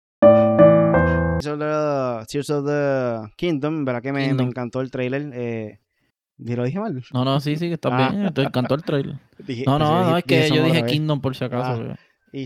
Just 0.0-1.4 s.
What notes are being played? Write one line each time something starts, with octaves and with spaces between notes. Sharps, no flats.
A2 D5
E3 D5
E2 C5